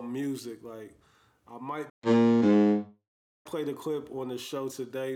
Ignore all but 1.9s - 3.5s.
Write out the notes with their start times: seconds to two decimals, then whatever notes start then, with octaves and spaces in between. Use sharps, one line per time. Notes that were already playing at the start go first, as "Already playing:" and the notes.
2.05 A#2
2.42 G#2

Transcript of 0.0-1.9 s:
music. Like, I might